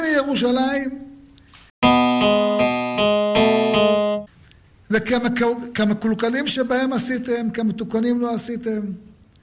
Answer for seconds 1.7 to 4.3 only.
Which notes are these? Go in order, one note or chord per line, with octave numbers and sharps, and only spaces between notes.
B2 B3
G#3
B2
G#3
B2 A3
G#3